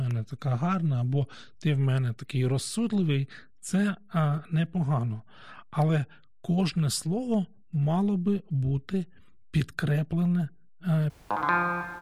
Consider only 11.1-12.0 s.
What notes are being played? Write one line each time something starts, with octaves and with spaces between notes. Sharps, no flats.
G#2
D#3
D3
F3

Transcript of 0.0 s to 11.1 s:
мене така гарна, або ти в мене такий розсудливий, це а, непогано. Але кожне слово мало би бути підкреплене, а,